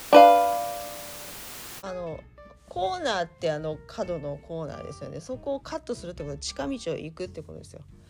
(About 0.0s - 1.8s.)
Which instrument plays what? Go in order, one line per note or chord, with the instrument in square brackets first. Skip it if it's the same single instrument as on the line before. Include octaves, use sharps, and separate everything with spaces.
[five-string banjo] D4 B4 F5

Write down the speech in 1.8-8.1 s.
あのコーナーってあの角のコーナーですよね。そこをカットするってことは近道を行くってことですよ。